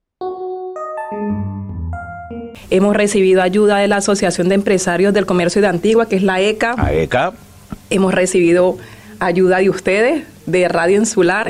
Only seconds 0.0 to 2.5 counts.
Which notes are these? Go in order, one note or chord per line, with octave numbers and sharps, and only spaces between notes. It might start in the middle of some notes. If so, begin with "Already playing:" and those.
F#4
D#5
A5
G#3
G2
E2
F5
A#3